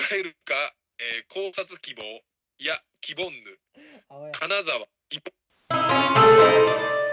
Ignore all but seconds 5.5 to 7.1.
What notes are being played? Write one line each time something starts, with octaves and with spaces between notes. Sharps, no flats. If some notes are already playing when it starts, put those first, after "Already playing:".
D#4 E4
C#4 F4
G3 A3 G#4 A4
D#4 E4 C5
D5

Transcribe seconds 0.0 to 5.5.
えるか、えー考察希望、いや、希望ぬ。金沢、